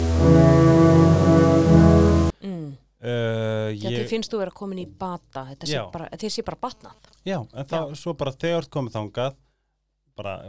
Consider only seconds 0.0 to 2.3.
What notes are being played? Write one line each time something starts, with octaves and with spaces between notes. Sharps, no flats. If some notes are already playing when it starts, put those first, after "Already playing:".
Already playing: E2
C#3 E3
F#2 C#3
C#3 E3
E2 C#3 E3 G#3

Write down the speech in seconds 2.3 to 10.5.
Mm. Uh, Já, ég, þið finnst þú vera komin í bata, þetta sé Já. bara, bara batnað. já, en þá svo bara þegar komið þangað bara